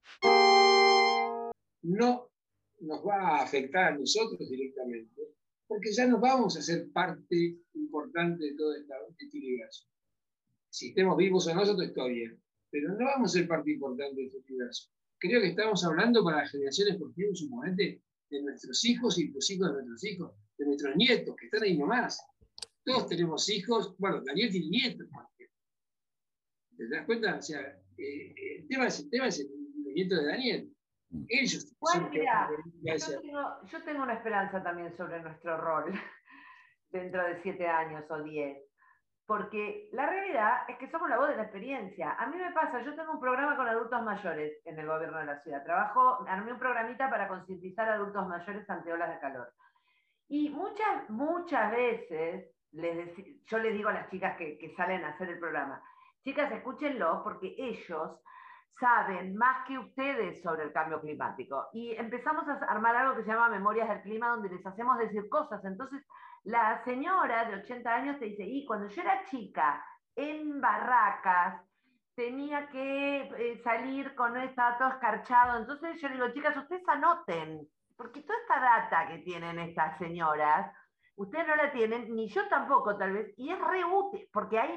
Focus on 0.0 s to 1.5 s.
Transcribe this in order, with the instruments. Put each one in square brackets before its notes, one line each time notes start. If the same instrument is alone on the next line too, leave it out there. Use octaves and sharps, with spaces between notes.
[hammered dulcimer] A#3 G#4 [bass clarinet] G4 [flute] G5 [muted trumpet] C6